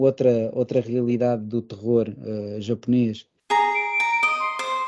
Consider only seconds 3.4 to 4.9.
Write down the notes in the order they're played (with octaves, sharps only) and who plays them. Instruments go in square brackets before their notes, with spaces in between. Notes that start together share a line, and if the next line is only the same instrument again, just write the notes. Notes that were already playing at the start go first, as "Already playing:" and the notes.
[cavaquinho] G#4 A#5
[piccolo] D7
[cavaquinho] A#5
D#5
[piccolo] C6
[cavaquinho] C5